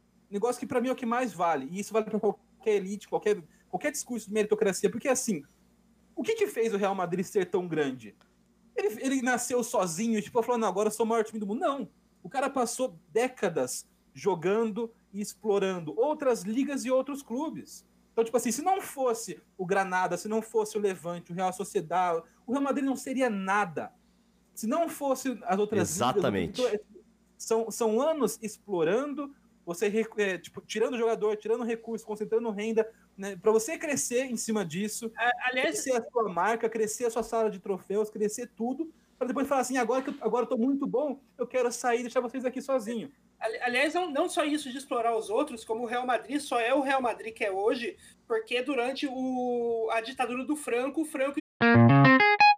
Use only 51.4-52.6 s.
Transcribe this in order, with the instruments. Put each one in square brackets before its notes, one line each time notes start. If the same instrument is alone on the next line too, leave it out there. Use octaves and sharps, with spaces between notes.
[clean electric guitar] A#3
A#2
C#3
C4
G#4
G#5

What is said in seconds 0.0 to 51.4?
negócio que para mim é o que mais vale, e isso vale para qualquer elite, qualquer, qualquer discurso de meritocracia, porque assim, o que que fez o Real Madrid ser tão grande? Ele, ele nasceu sozinho, tipo, falou, não, agora eu sou o maior time do mundo. Não, o cara passou décadas jogando e explorando outras ligas e outros clubes. Então, tipo assim, se não fosse o Granada, se não fosse o Levante, o Real Sociedade, o Real Madrid não seria nada. Se não fosse as outras Exatamente. ligas... São, são anos explorando, você é, tipo, tirando jogador, tirando recursos, concentrando renda, né, para você crescer em cima disso, aliás, crescer a sua marca, crescer a sua sala de troféus, crescer tudo, para depois falar assim, agora que eu, agora eu tô muito bom, eu quero sair e deixar vocês aqui sozinho. Aliás, não, não só isso de explorar os outros, como o Real Madrid só é o Real Madrid que é hoje, porque durante o, a ditadura do Franco, o Franco